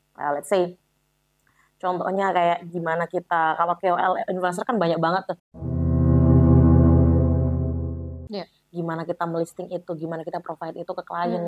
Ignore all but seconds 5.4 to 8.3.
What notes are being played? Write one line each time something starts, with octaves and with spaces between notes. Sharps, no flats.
E2 C3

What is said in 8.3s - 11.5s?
Yeah. Gimana kita melisting itu, gimana kita provide itu ke klien hmm.